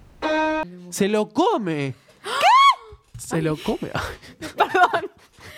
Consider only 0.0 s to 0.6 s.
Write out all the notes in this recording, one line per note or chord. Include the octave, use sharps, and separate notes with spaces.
D#4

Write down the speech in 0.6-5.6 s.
se lo come. ¿Qué? Se lo come. Perdón.